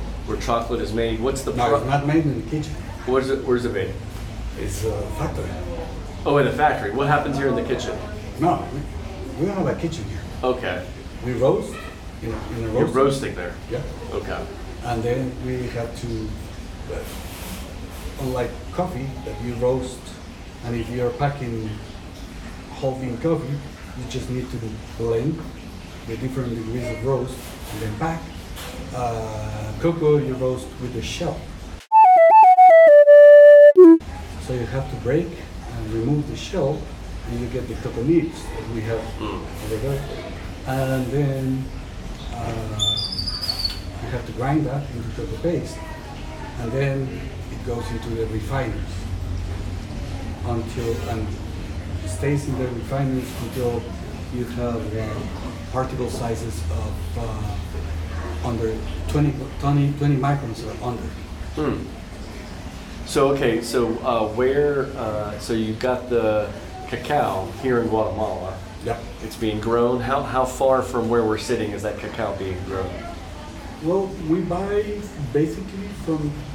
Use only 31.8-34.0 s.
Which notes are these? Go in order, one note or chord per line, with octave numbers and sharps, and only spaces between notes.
A5
F#5
E5
A5
F#5
F#5
E5
D5
D5
F#4
E4